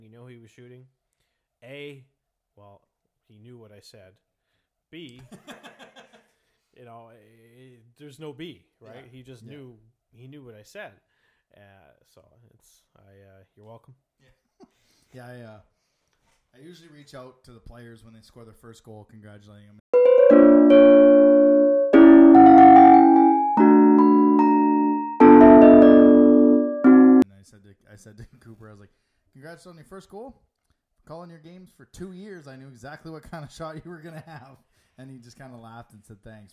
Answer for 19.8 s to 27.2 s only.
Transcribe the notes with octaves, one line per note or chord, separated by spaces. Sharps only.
B4
C5
C#5
A#3 D4 F4 D5
C#5
C#4 E4 G#4 D5
F#5
F5
F#5
G5
G#5
G5
G#5
A3 D4 F#4 A#5
B5
A#5
B3 D4 F4 A4 A5
E5
D#5
D5
C4 D#4 F#4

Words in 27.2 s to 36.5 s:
and I said to I said to Cooper, I was like, "Congrats on your first goal." Calling your games for two years, I knew exactly what kind of shot you were going to have, and he just kind of laughed and said thanks.